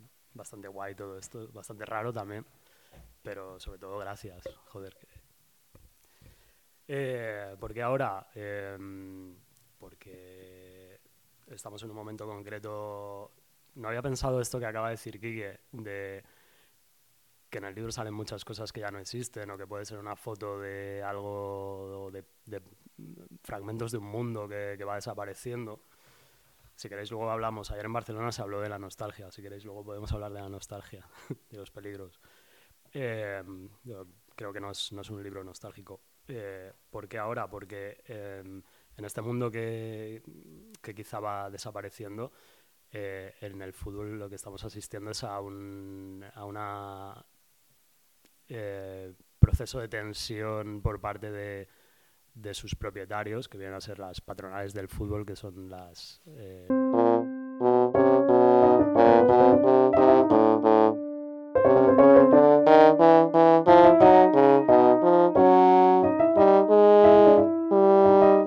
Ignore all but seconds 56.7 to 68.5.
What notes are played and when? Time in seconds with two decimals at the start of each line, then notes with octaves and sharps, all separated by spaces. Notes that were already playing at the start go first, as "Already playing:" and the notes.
Already playing: C4 C5
56.93 A#2
57.61 B2
57.94 C3 C#4 C#5
58.29 B2
58.62 D#4 D#5
58.79 D4 D5
58.95 A#2 C#4 C#5
59.06 B3 B4
59.18 B3 B4
59.29 B2 B3 B4
59.40 C4 C5
59.51 D4 D5
59.64 C3
59.93 E5
59.97 C3 D#4 D#5
60.07 E4 E5
60.20 D#4 D#5
60.30 A2 D4 D5
60.63 A2
61.55 C5
61.65 C3 C#4 C#5
61.76 C#4 C#5
61.87 C4 C5
61.98 C#3 C#4 C#5
62.16 C4 C5
62.32 D3 D4 D5
62.66 D#3
63.00 E3
63.34 E3
63.67 F3 E4 E5
63.84 E4 E5
64.00 F#3 D#4 D#5
64.34 C#3
64.68 B2 D#4 D#5
65.03 F3
65.35 F#3 C#4 C#5
66.03 D#4 D#5
66.19 E4 E5
66.37 G3 D#4 D#5
66.70 G#3
67.04 E4 E5
67.15 E4 E5
67.26 D4 D5
67.37 E4 E5
67.72 G3
68.05 D#4 D#5
68.22 D#4 D#5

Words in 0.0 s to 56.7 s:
bastante guay todo esto, bastante raro también, pero sobre todo gracias, joder. Eh, porque ahora, em, porque estamos en un momento concreto, no había pensado esto que acaba de decir Kike, de que en el libro salen muchas cosas que ya no existen o que puede ser una foto de algo, de, fragmentos de un mundo que va desapareciendo si queréis, luego hablamos. Ayer en Barcelona se habló de la nostalgia. Si queréis, luego podemos hablar de la nostalgia, de los peligros. Eh, creo que no es, no es, un libro nostálgico. Eh, ¿Por qué ahora? Porque eh, en este mundo que, que, quizá va desapareciendo, eh, en el fútbol lo que estamos asistiendo es a un a una, proceso de tensión por parte de de sus propietarios, que vienen a ser las patronales del fútbol, que son las, eh,